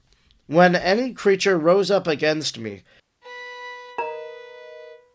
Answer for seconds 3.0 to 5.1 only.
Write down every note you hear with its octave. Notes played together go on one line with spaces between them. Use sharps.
B4 B5
A#4 B4 D#5 A#5